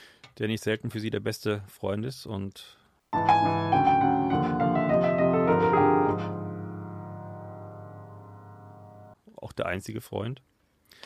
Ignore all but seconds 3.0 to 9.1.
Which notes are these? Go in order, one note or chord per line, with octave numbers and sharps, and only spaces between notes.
G#2 E3 A5
G#5
G#2 E3
D2 C#3 F#3 G5
G5
D2 C#3 F#3 F#5
D#2 D3 F3 F#5
F#5
D#2 D3 F3 F5
E5
F2 C3 F3 D#5
E5
F2 C3 F3 D#5
A4
G2 D3 F3 A#4
A#4
G#4
G2 D3 F3 G4
G#2 F3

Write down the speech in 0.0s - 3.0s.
der nicht selten für sie der beste Freund ist und